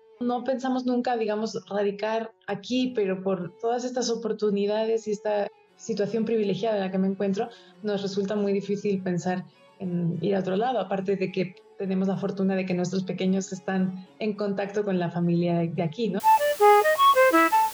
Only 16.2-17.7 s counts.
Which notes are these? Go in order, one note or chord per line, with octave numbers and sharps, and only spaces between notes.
A5
D5
G#4
D#5
C#6
C5
E4
A5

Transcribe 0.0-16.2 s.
no pensamos nunca, digamos, radicar aquí, pero por todas estas oportunidades y esta situación privilegiada en la que me encuentro, nos resulta muy difícil pensar en ir a otro lado, aparte de que tenemos la fortuna de que nuestros pequeños están en contacto con la familia de aquí, ¿no?